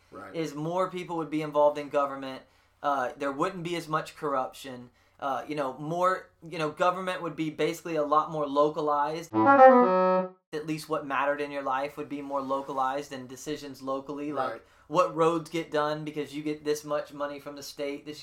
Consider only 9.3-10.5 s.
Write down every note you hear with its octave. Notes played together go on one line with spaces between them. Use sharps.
A2
C#4
C4
B3
F#3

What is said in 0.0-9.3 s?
Right. Is more people would be involved in government. Uh, there wouldn't be as much corruption. Uh, you know, more. You know, government would be basically a lot more localized.